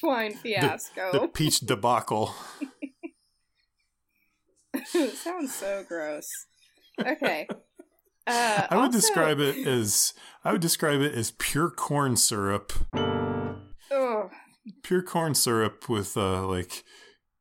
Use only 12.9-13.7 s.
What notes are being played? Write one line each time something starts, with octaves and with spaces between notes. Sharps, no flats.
G1 B2 G3 A#3 A4 F#7